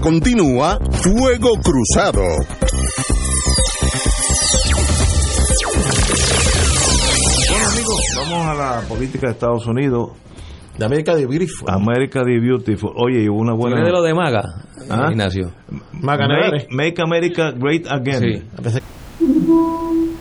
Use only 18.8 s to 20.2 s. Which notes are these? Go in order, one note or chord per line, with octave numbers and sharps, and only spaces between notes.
E4
C4
D#4
F3
E4